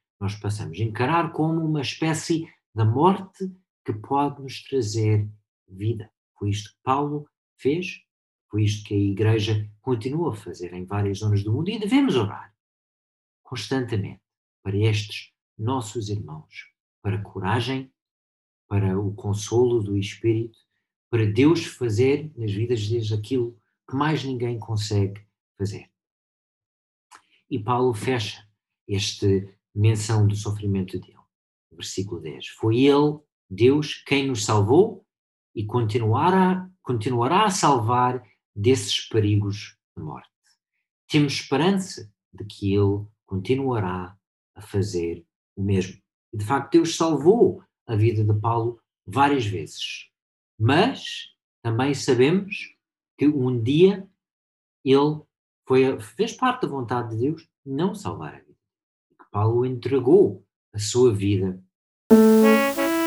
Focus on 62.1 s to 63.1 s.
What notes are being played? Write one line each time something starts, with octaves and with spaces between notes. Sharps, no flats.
A3
C#4
C#4 E4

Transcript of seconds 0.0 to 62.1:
nós passamos, encarar como uma espécie da morte que pode nos trazer vida. Foi isto que Paulo fez, foi isto que a Igreja continua a fazer em várias zonas do mundo e devemos orar constantemente para estes nossos irmãos, para coragem, para o consolo do Espírito, para Deus fazer nas vidas deles aquilo que mais ninguém consegue fazer. E Paulo fecha esta menção do sofrimento dele. Versículo 10. Foi ele, Deus, quem nos salvou e continuará, continuará a salvar desses perigos de morte. Temos esperança de que ele continuará a fazer o mesmo. De facto, Deus salvou a vida de Paulo várias vezes. Mas também sabemos que um dia ele foi, fez parte da vontade de Deus não salvar a vida. Paulo entregou a sua vida